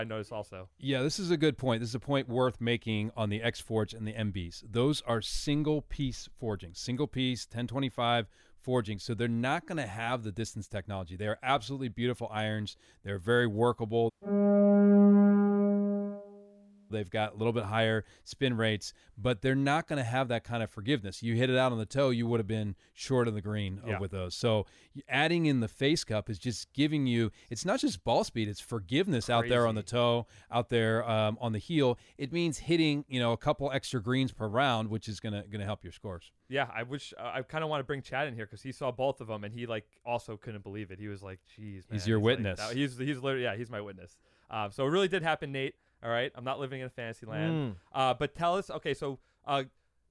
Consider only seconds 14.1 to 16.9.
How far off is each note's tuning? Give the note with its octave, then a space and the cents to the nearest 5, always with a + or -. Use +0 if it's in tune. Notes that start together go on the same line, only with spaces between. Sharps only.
G#3 -40